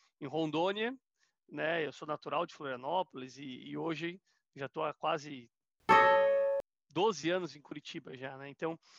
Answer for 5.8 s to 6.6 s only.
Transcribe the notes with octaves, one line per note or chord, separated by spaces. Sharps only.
A4 C#5 D#5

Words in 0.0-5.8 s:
em Rondônia né? Eu sou natural de Florianópolis e, e hoje já estou há quase